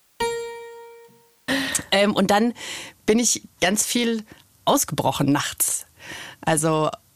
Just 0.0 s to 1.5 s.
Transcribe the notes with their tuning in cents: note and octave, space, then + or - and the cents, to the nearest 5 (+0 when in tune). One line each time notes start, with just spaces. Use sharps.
A#4 +0 A#5 +5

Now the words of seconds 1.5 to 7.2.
ähm, und dann bin ich ganz viel ausgebrochen nachts. Also